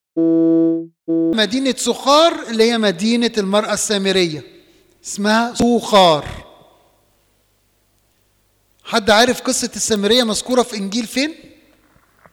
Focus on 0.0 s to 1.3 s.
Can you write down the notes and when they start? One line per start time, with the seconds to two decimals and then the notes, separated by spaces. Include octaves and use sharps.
0.17 E3
1.08 E3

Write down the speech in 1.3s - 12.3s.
مدينة سخار اللي هي مدينة المرأة السامرية. اسمها سوخار حد عارف قصة السامرية مذكورة في إنجيل فين؟